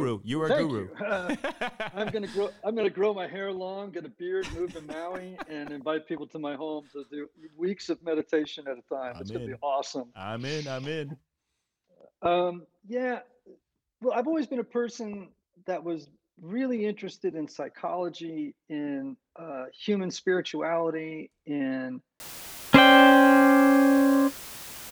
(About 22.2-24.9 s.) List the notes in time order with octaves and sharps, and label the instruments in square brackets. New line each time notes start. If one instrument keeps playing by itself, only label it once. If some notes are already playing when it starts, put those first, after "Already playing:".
[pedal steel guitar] C#4 C5 D5 G5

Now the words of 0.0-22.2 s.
a guru. You are Thank a guru. You. Uh, I'm gonna grow. I'm gonna grow my hair long, get a beard, move to Maui, and invite people to my home to do weeks of meditation at a time. I'm it's in. gonna be awesome. I'm in. I'm in. Um, yeah. Well, I've always been a person that was really interested in psychology, in uh, human spirituality, in